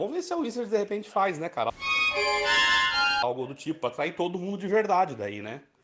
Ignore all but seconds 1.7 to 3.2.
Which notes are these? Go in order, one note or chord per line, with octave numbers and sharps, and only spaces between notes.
C#6 D#6
G#4 D5 C6 D7
A#5 C6 E6 F#6 G#6 A6
G#5 F6 G6